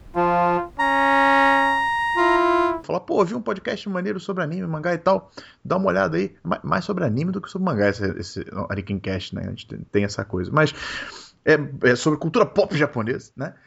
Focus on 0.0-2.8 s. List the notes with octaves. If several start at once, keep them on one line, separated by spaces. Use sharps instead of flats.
F3 F4
C#4 A#5
E4 F4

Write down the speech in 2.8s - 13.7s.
Falar, pô, vi um podcast maneiro sobre anime, mangá e tal. Dá uma olhada aí. Mais sobre anime do que sobre mangá, esse, esse Cast, né? A gente tem essa coisa. Mas é, é, sobre cultura pop japonesa, né?